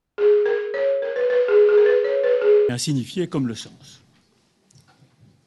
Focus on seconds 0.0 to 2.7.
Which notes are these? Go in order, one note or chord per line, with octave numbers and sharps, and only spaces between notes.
G#4
A#4
C#5
A#4
B4
B4
G#4
G#4
A#4
B4
C#5
B4
G#4